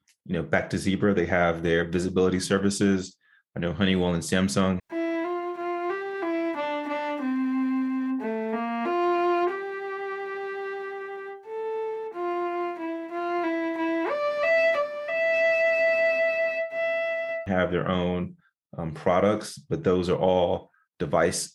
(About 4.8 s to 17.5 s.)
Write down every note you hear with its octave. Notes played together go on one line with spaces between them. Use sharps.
E4
F4
F4
G4
E4
D4
D4
C4
A3
A#3
F4
G4
A4
F4
E4
F4
E4
E4
D5
E5
D5
E5
E5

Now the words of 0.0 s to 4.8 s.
You know, back to Zebra, they have their visibility services. I know Honeywell and Samsung